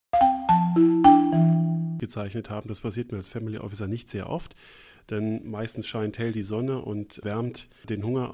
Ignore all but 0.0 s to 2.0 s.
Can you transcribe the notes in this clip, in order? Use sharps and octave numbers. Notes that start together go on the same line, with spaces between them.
F5
C4 G5
F3 A5
E4
D4 G5
E3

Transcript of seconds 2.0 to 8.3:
gezeichnet haben. Das passiert mir als Family Officer nicht sehr oft, denn meistens scheint hell die Sonne und wärmt den Hunger